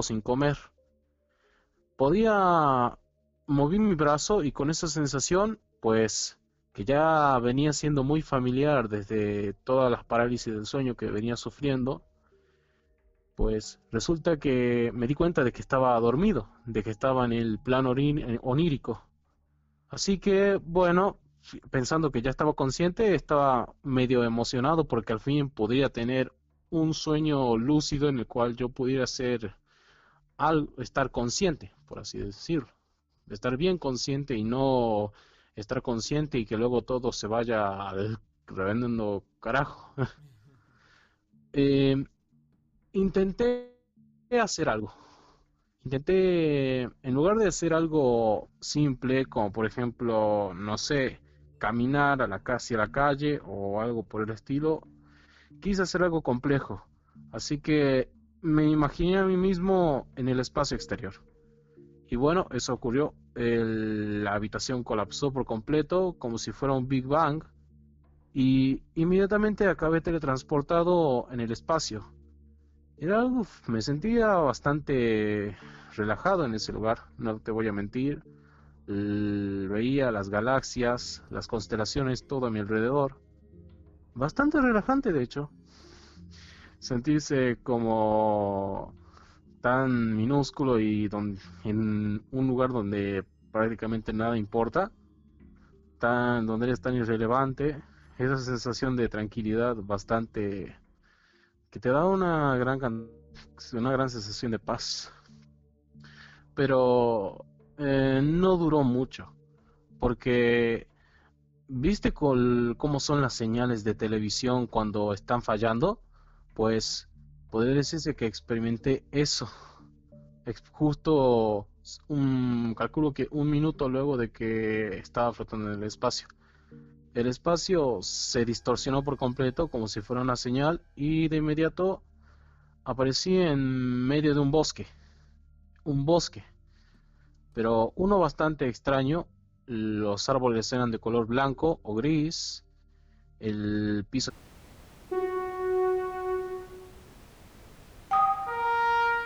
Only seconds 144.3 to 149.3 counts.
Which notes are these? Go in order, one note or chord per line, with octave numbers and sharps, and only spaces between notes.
F#4
G5 D#6
A#4